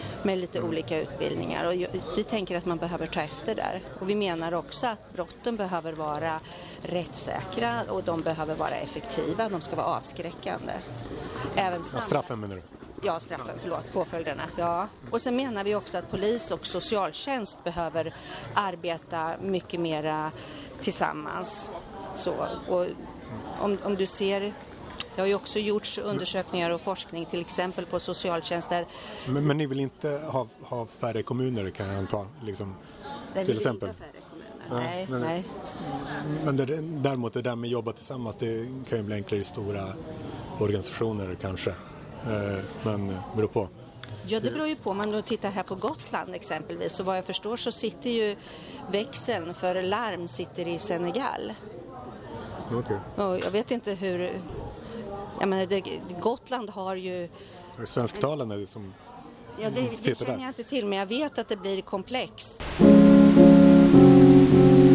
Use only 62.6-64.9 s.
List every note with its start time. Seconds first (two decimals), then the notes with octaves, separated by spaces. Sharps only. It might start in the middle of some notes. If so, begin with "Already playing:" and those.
62.79 F3 G#3 C#4
63.36 F3 G#3 C#4
63.93 C#3 F#3 C4
64.50 C#3 F#3 C4